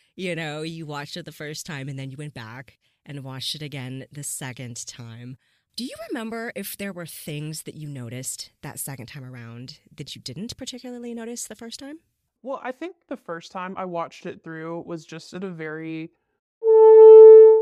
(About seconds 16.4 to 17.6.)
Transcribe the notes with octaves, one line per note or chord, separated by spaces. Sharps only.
A4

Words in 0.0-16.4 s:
You know, you watched it the first time and then you went back and watched it again the second time. Do you remember if there were things that you noticed that second time around that you didn't particularly notice the first time? Well, I think the first time I watched it through was just at a very